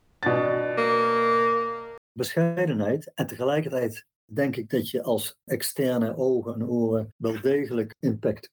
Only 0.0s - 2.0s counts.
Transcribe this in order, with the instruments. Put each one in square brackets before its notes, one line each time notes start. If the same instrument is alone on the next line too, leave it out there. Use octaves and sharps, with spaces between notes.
[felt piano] B2 D4 A6
[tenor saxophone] A#3